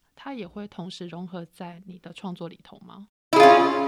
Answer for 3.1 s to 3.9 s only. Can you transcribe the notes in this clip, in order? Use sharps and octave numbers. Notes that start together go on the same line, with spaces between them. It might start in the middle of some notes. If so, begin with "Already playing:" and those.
C#4 E4 F4 G#4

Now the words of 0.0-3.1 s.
它也会同时融合在你的创作里头吗？